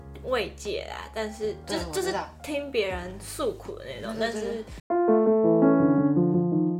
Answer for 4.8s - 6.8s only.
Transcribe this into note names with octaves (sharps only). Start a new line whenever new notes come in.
F4
A3
A3
E3
C#4
D3
D3
F3
F3
D#3